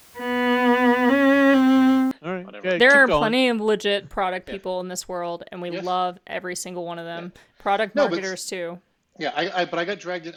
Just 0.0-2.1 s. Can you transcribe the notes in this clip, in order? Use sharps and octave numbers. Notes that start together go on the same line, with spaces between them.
B3
C#4
C4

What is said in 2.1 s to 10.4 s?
All right. whatever. There keep are going. plenty of legit product Yeah. people in this world, and we Yes. love every single one of them. Product No, but- marketers too. Yeah, I, I but I got dragged in.